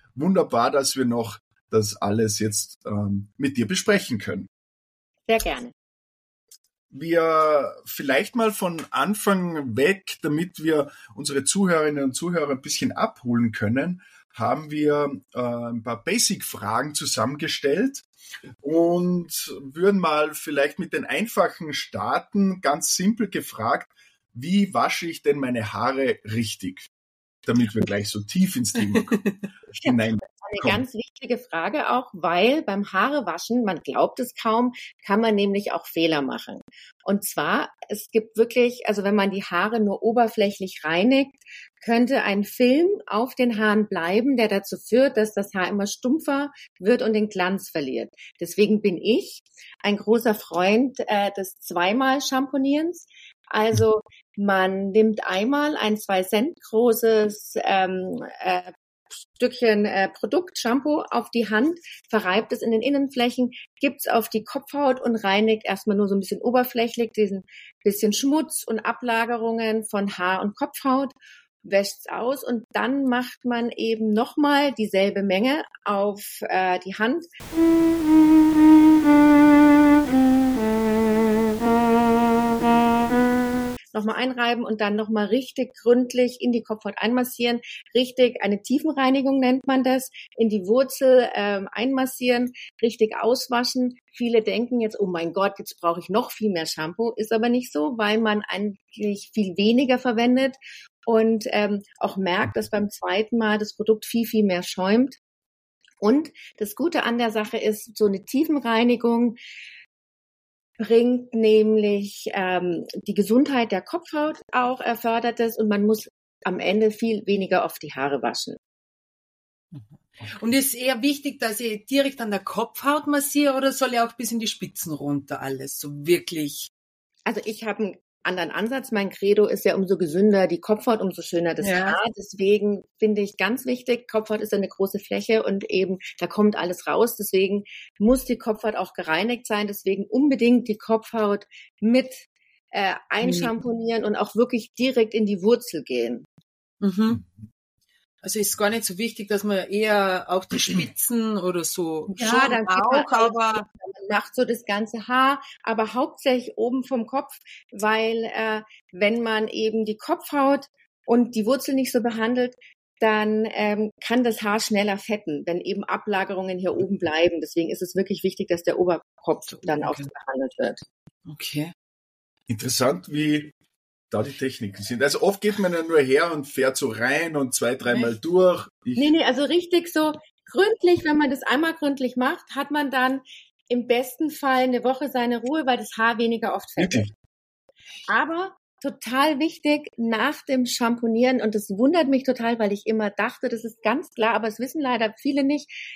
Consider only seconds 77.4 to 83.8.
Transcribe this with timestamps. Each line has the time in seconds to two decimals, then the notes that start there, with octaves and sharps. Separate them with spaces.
77.54 E4
78.04 D#4
78.55 D#4
79.05 D4
80.08 C4
80.59 A3
81.60 A#3
82.62 A#3
83.12 B3